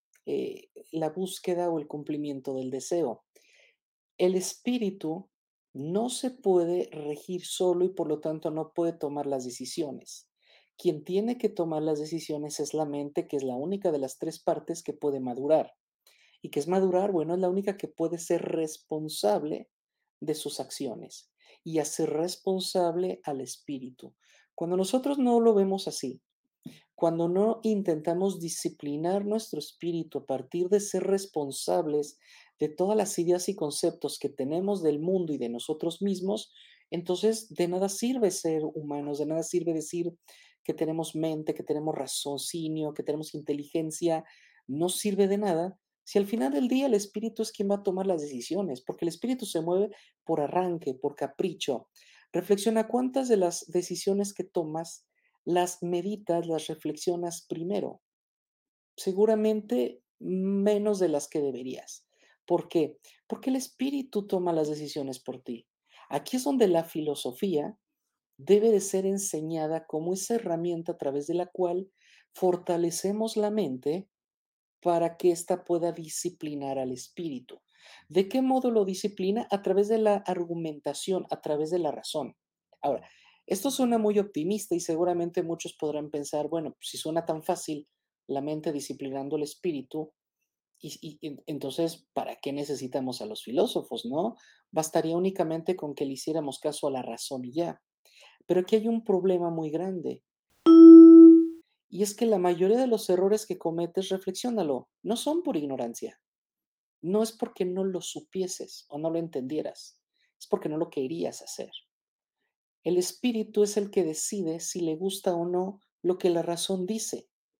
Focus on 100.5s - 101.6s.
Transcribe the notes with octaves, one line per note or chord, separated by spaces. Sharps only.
E4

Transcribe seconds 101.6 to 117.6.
y es que la mayoría de los errores que cometes, reflexiónalo, no son por ignorancia. No es porque no lo supieses o no lo entendieras, es porque no lo querías hacer. El espíritu es el que decide si le gusta o no lo que la razón dice.